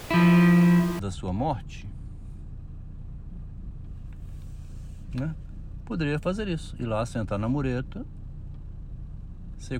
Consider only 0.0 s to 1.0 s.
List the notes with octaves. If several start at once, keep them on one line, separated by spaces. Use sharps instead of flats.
F3 E4